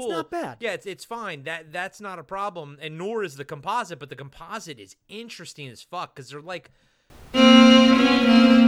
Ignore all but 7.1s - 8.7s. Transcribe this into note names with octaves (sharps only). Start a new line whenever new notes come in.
A#3 C4
B3 C#4
A#3 C4